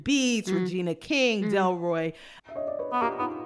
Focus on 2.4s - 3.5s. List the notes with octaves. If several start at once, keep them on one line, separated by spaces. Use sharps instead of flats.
E5
C#5 D#5
D5
B4 C#5
B3
A#3 F4 G4
B3 D#4 F4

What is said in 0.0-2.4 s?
Beetz, mm. Regina King, mm. Delroy,